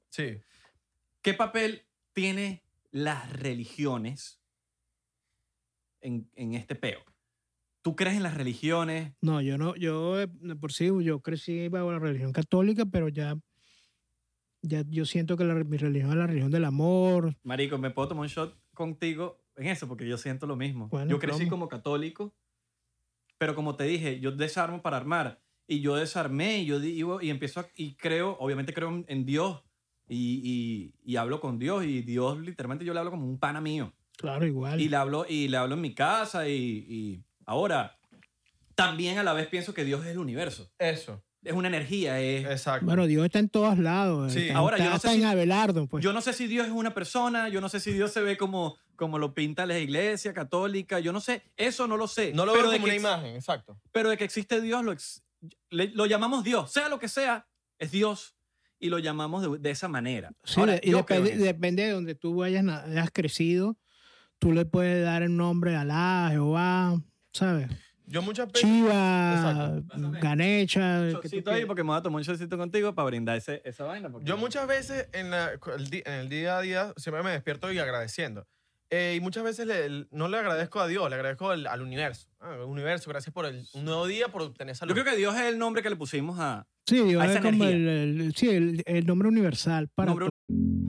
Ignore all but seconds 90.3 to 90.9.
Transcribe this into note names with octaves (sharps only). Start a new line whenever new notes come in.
F1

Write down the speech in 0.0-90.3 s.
Sí. ¿Qué papel tiene las religiones en, en este peo? ¿Tú crees en las religiones? No, yo no, yo eh, por sí, yo crecí bajo la religión católica, pero ya, ya yo siento que la- mi religión es la religión del amor. Marico, ¿me puedo tomar un shot contigo en eso? Porque yo siento lo mismo. Bueno, yo crecí plomo. como católico, pero como te dije, yo desarmo para armar. Y yo desarmé y yo digo, y empiezo a- y creo, obviamente creo en, en Dios. Y, y- y hablo con Dios. Y Dios, literalmente, yo le hablo como un pana mío. Claro, igual. Y le hablo, y le hablo en mi casa. Y, y ahora, también a la vez pienso que Dios es el universo. Eso. Es una energía, es... Exacto. Bueno, Dios está en todos lados. Sí, está, ahora yo está no sé hasta si- en Abelardo, pues. Yo no sé si Dios es una persona, yo no sé si Dios se ve como, como lo pinta la iglesia católica, yo no sé, eso no lo sé. no lo pero veo de como una imagen, exacto. Pero de que existe Dios, lo, ex- le- lo llamamos Dios, sea lo que sea, es Dios y lo llamamos de, de esa manera. Sí, Ahora, y yo depende, depende de donde tú hayas, hayas crecido, tú le puedes dar el nombre de Alá, Jehová, ¿sabes? Yo muchas veces. Chiva, Exacto. Ganecha. que tú Chocito ahí porque me voy a tomar un chocito contigo para brindar ese- esa vaina. porque- Yo muchas veces en, la- el, di- en el día a día siempre me despierto y agradeciendo. Eh, y muchas veces le- no le agradezco a Dios, le agradezco al, al universo. Ah, universo, gracias por el, un nuevo día, por tener salud. Yo creo que Dios es el nombre que le pusimos a Sí, Dios a esa es como el, energía. el- sí, el, el nombre universal para nombre todo.